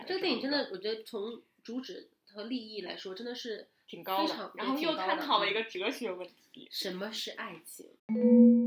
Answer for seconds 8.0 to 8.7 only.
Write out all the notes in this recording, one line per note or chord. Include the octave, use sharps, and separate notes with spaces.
A3
B4
A#3